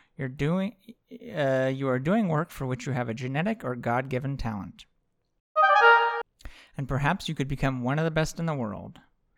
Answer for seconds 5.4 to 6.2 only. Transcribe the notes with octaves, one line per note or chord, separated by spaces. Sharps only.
D#5
G5
D5
G#5
A#4